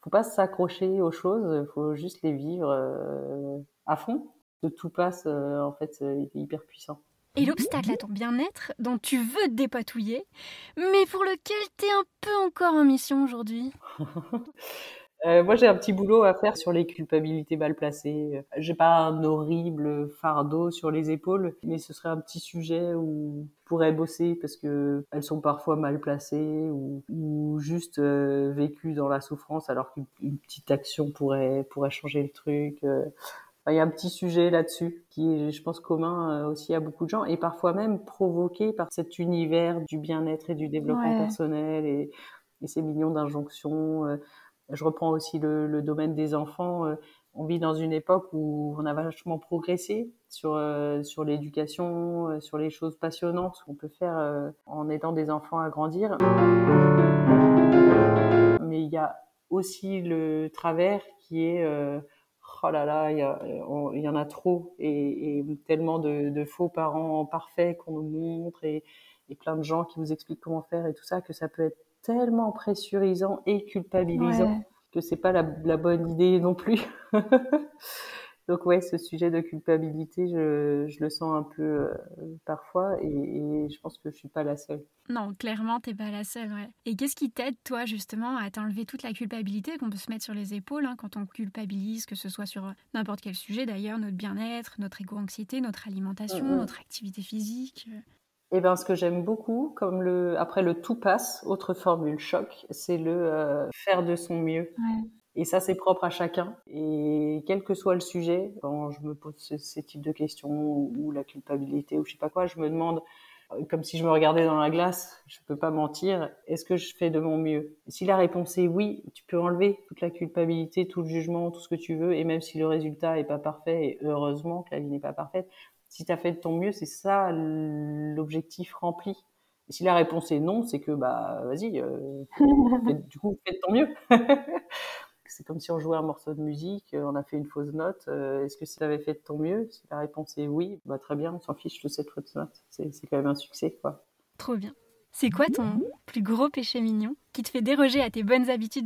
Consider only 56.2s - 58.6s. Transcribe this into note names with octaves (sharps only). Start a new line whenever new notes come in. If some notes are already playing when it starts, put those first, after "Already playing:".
Already playing: A#2 F#3 G4
F4
D3 F#3
E4
C3 D#3 G#3
E4
F4
A2 F3 G#3
E4
F4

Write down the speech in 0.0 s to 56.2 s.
Faut pas s'accrocher aux choses, faut juste les vivre euh, à fond. Le tout passe, euh, en fait, il est hyper puissant. Et l'obstacle à ton bien-être dont tu veux te dépatouiller, mais pour lequel tu es un peu encore en mission aujourd'hui? Euh, moi, j'ai un petit boulot à faire sur les culpabilités mal placées. J'ai pas un horrible fardeau sur les épaules, mais ce serait un petit sujet où je pourrais bosser parce que elles sont parfois mal placées ou, ou juste euh, vécues dans la souffrance, alors qu'une petite action pourrait pourrait changer le truc. Euh. il y a un petit sujet là-dessus qui est, je pense, commun euh, aussi à beaucoup de gens et parfois même provoqué par cet univers du bien-être et du développement personnel et, et ces millions d'injonctions. Je reprends aussi le, domaine des enfants. Euh, on vit dans une époque où on a vachement progressé sur euh, sur l'éducation, euh, sur les choses passionnantes qu'on peut faire en aidant des enfants à grandir.